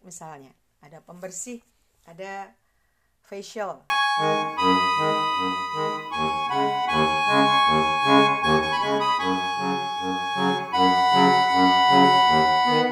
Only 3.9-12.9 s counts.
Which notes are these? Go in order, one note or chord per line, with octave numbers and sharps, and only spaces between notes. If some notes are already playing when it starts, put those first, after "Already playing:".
Already playing: G#5 C#6
D#3 G#3
F#2 B5 D#6
D#3 G#3
F#2
D#3 G#3
D#2 G#5 C#6
C#3 G#3 F#5 B5
D#2 G#5 C#6
C#3 G#3
D#2
C#3 G#3
D#2 G#5 C#6
G#5 C#6
B5
C#3 G#3 G#5 C#6
B5 D#6
F#2 G#5 C#6
C#3 F#3
F#2
C#3 F#3
F#2 F#5 B5
C#3 F#3
F#2
C#3 F#3
D#2
D#3 B3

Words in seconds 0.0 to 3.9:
misalnya, ada pembersih, ada facial,